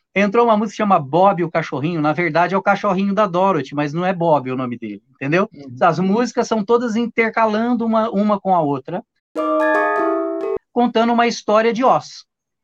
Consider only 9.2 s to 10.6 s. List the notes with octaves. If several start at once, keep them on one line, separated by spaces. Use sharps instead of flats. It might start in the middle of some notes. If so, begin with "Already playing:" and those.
D#4 B4 D#5 D6
A5 G#6 A6
G#4 F5 C#6 D#6
E4 G4 E5
G4 A4